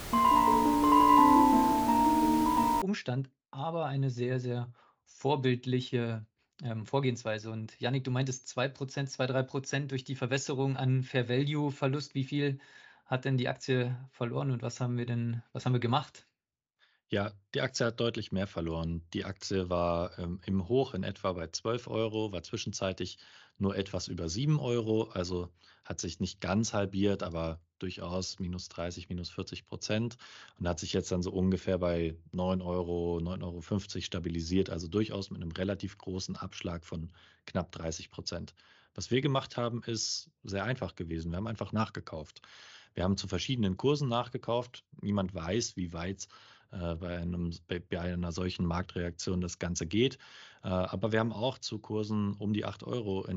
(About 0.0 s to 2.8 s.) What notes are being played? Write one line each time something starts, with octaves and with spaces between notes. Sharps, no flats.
A#3 C6
B5
D4 A#5
A4
D4
A4 C6
B5
D4 C6
B5
C4 A5
E4
A#3
D4
A#3 A#5
D#4
A4
D4
B5
A#3 A#5